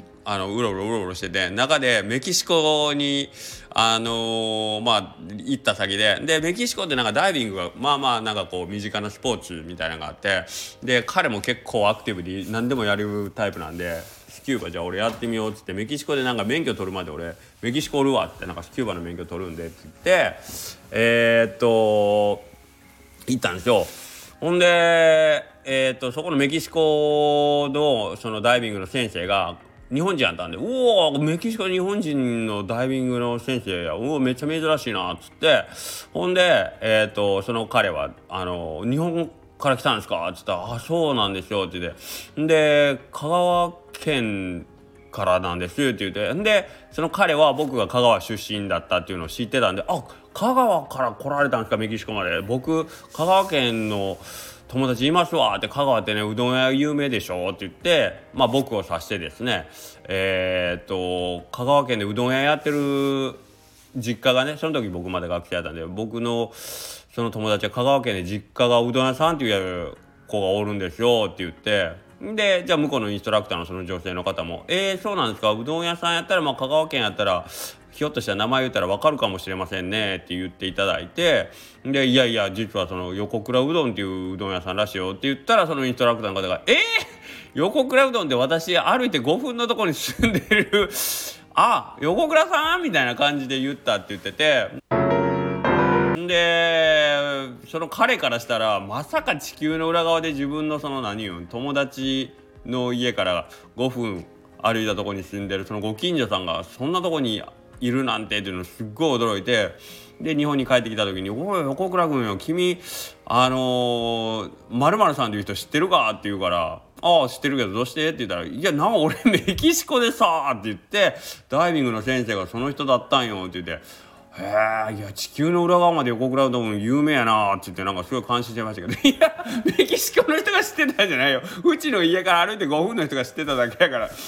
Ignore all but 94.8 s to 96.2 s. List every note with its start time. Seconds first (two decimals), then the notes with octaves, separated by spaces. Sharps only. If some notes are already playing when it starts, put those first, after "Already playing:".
94.91 F2 C#3 F#3 A3 E4
95.10 A#4
95.64 F1 F2 D3 G3 C5
95.78 B4
95.92 A#4